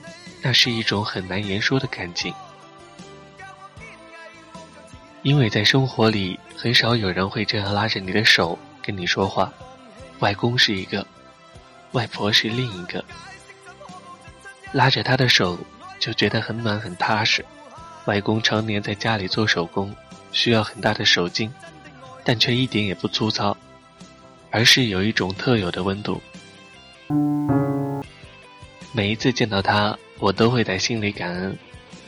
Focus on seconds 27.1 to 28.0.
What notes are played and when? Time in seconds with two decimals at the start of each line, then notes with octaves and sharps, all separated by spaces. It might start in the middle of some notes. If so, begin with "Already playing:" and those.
Already playing: D3
27.49 C#3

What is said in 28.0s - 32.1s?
每一次见到他，我都会在心里感恩，